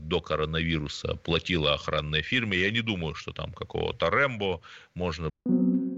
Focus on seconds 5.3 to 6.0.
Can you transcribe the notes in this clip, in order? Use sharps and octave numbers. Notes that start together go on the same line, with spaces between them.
F#3 B3 C4